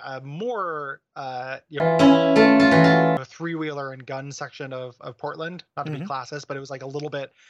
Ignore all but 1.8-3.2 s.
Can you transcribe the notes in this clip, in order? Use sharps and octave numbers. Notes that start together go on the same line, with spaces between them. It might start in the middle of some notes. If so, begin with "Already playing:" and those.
Already playing: E3 F4
C#4 E4
A3 F4
F4
E3 F#4
F4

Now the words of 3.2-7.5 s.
know three wheeler and gun section of of Portland. Not to mm-hmm. be classist, but it was like a little bit